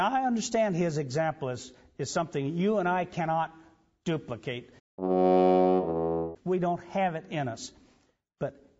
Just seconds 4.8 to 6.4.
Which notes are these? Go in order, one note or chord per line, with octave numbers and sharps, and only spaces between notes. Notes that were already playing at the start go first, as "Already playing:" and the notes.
F#2
E2